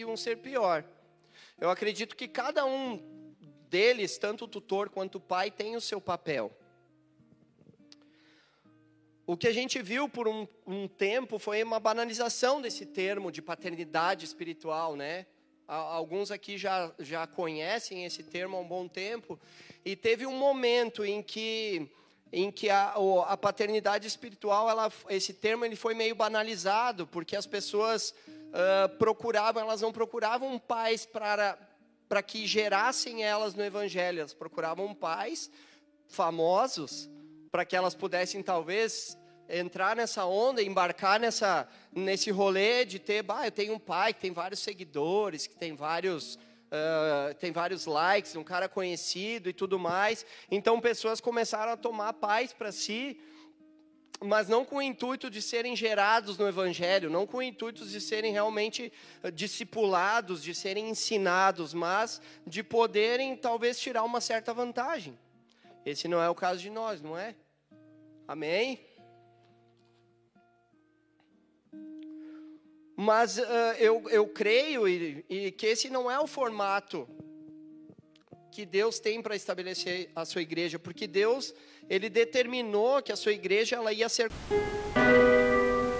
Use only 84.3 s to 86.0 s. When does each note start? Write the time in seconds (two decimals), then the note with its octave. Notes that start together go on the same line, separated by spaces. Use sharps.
84.51 G#4
84.96 B3 G4 B4 D#5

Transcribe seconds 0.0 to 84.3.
um ser pior. Eu acredito que cada um deles, tanto o tutor quanto o pai, tem o seu papel. O que a gente viu por um, um tempo foi uma banalização desse termo de paternidade espiritual, né? Alguns aqui já, já conhecem esse termo há um bom tempo. E teve um momento em que, em que a, a paternidade espiritual, ela, esse termo ele foi meio banalizado, porque as pessoas uh, procuravam, elas não procuravam pais para, para que gerassem elas no Evangelho, elas procuravam pais famosos para que elas pudessem talvez entrar nessa onda, embarcar nessa, nesse rolê de ter, bah, eu tenho um pai que tem vários seguidores, que tem vários, uh, tem vários likes, um cara conhecido e tudo mais. Então pessoas começaram a tomar pais para si mas não com o intuito de serem gerados no Evangelho, não com o intuito de serem realmente eh, discipulados, de serem ensinados, mas de poderem talvez tirar uma certa vantagem. Esse não é o caso de nós, não é? Amém? Mas uh, eu, eu creio e, e que esse não é o formato que Deus tem para estabelecer a sua igreja, porque Deus ele determinou que a sua igreja ela ia ser